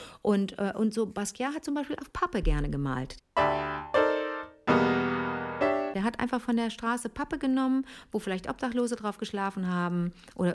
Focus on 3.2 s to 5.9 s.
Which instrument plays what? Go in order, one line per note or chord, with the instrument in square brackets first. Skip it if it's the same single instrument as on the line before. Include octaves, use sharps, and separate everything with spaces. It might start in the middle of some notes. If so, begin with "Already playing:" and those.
[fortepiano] D2 G4 D5 E5 B5
D#4 A4 A#4 C5 D5
E2 B2 G3 A#3 B3
D4 G4 C#5 E5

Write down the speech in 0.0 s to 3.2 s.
Und, äh, und so Basquiat hat zum Beispiel auf Pappe gerne gemalt.